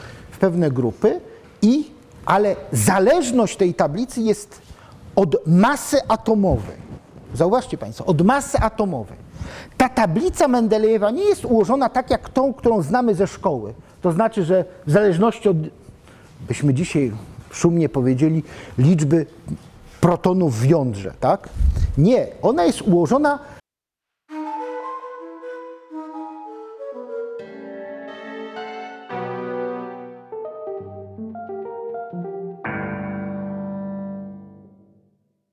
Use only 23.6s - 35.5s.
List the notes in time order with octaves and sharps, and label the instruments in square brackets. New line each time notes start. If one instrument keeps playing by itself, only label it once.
[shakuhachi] D#4
A5
B4
C6
B4
E4
B4
[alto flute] D#4
G#5
A4
C#5
B3
A#4
[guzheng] G3 [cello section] A3 C#4
[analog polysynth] A4 [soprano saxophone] D#5
[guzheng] C5 [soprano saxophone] F#5
[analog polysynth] B2 F#3 B3 G4
[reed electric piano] A4
D#5
G4
G2
A3
F5
G4
A#4
F5
F3
G4
[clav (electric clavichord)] G1 C#2 A2 [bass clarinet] G3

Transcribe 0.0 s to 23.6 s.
w pewne grupy, i, ale zależność tej tablicy jest od masy atomowej. Zauważcie Państwo, od masy atomowej. Ta tablica Mendelejewa nie jest ułożona tak jak tą, którą znamy ze szkoły. To znaczy, że w zależności od, byśmy dzisiaj szumnie powiedzieli, liczby protonów w jądrze, tak? Nie, ona jest ułożona